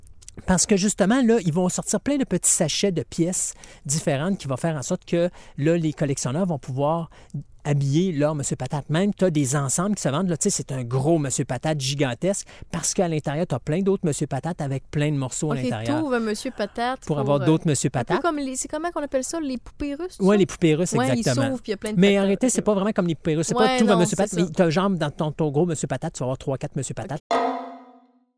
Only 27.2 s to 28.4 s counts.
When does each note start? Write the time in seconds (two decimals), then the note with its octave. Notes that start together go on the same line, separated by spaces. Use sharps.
27.31 B3 C4 F5